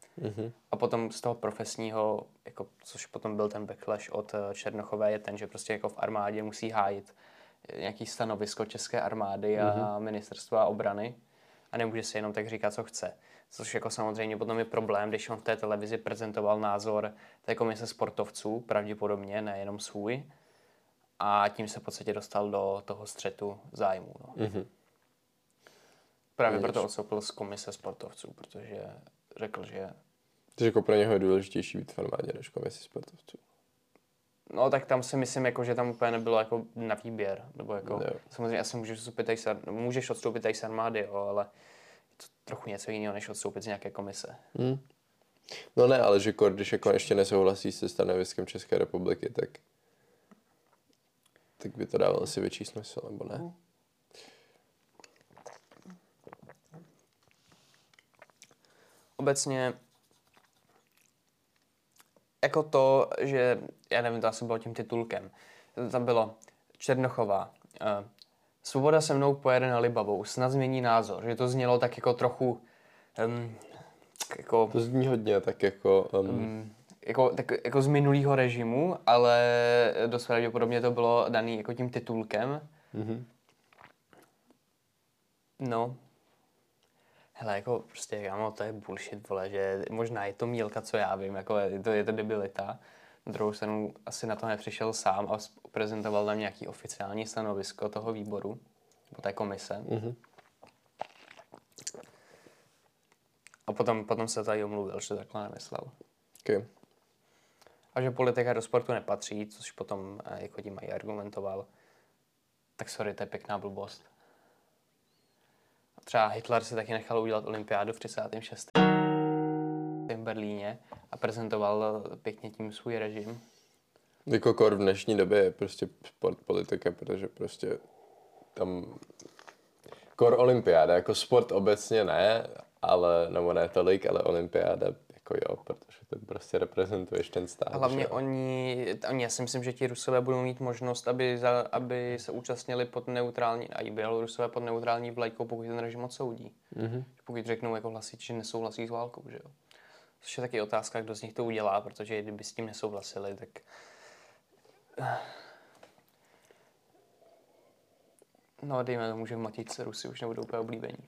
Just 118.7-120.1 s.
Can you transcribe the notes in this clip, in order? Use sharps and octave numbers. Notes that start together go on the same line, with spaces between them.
D#3 F#3